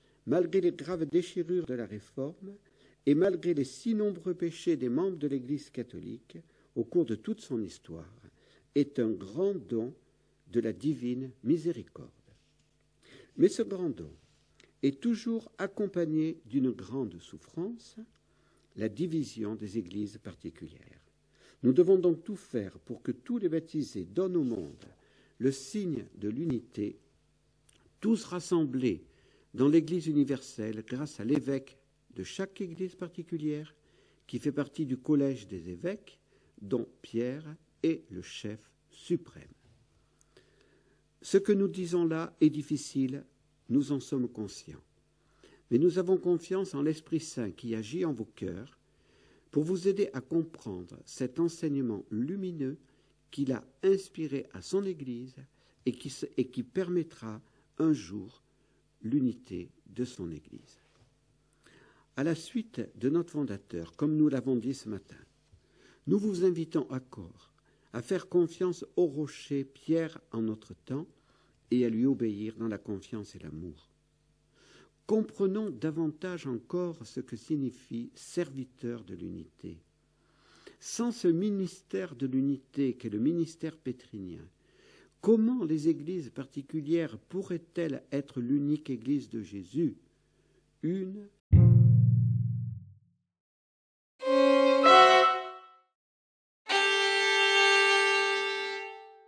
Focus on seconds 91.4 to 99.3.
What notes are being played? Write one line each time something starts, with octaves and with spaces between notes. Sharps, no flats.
G2 A#2 C#3 F3
C#4 C5
F#4 C5 E5
G4 A4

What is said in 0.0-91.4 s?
malgré les graves déchirures de la Réforme, et malgré les si nombreux péchés des membres de l'Église catholique au cours de toute son histoire, est un grand don de la divine miséricorde. Mais ce grand don est toujours accompagné d'une grande souffrance, la division des églises particulières. Nous devons donc tout faire pour que tous les baptisés donnent au monde le signe de l'unité, tous rassemblés dans l'Église universelle grâce à l'évêque de chaque Église particulière qui fait partie du collège des évêques dont Pierre est le chef suprême. Ce que nous disons là est difficile, nous en sommes conscients. Mais nous avons confiance en l'Esprit Saint qui agit en vos cœurs pour vous aider à comprendre cet enseignement lumineux qu'il a inspiré à son Église et qui, et qui permettra un jour l'unité de son Église. À la suite de notre fondateur, comme nous l'avons dit ce matin, nous vous invitons à à faire confiance au rocher Pierre en notre temps et à lui obéir dans la confiance et l'amour. Comprenons davantage encore ce que signifie serviteur de l'unité. Sans ce ministère de l'unité qu'est le ministère pétrinien, comment les églises particulières pourraient-elles être l'unique église de Jésus, une,